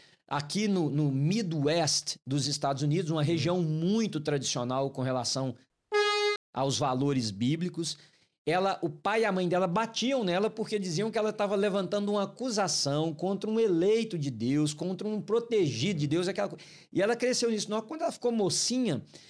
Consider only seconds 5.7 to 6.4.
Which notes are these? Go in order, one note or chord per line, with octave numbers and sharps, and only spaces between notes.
G#4